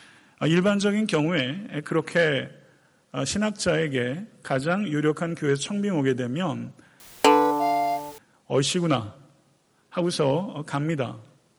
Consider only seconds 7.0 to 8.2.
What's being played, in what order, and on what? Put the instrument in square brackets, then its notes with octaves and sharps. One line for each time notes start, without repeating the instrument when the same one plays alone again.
[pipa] D3 [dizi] B4
[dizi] F5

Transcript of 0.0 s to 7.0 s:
일반적인 경우에 그렇게 아, 신학자에게 가장 유력한 교회에서 청빙 오게 되면